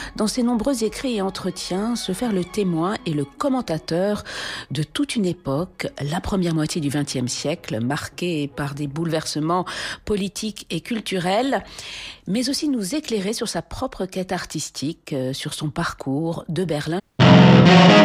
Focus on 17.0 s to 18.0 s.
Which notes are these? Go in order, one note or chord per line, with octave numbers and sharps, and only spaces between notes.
C2 F2
F3 F#4
G#3 D#4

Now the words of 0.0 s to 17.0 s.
dans ses nombreux écrits et entretiens, se faire le témoin et le commentateur de toute une époque, la première moitié du XXe siècle, marquée par des bouleversements politiques et culturels, mais aussi nous éclairer sur sa propre quête artistique, euh, sur son parcours de Berlin